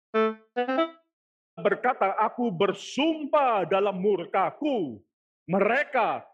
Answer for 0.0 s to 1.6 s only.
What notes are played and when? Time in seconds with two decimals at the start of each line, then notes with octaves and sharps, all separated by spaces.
0.14 A3
0.57 B3
0.68 C4
0.78 E4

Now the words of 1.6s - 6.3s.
berkata, aku bersumpah dalam murkaku. Mereka